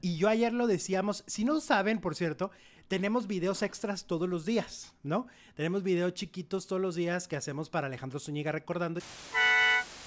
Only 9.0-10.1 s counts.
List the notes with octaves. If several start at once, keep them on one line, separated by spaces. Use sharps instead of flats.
A4 F#5 B5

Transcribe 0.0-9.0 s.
Y yo ayer lo decíamos. Si no saben, por cierto, tenemos videos extras todos los días, ¿no? Tenemos videos chiquitos todos los días que hacemos para Alejandro Zúñiga recordando.